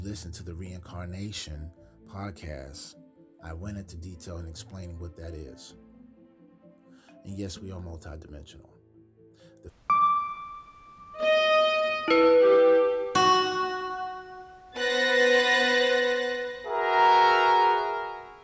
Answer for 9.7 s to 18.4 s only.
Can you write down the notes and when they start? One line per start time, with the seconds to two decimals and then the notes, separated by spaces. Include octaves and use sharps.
9.90 D6
11.21 D#5
12.08 E4 B4
12.41 G4
13.15 F#4
14.76 B3 B4 C5 F#6 A6 A#6
16.66 F#4 G#4 A#4 B4 E5 A#5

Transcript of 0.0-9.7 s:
listened to the reincarnation podcast, I went into detail in explaining what that is. And yes, we are multidimensional. The